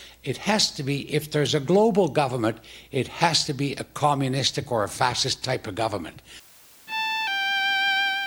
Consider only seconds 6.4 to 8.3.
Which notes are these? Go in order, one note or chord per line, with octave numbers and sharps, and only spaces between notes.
A5
G5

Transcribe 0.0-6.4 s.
It has to be, if there's a global government, it has to be a communistic or a fascist type of government.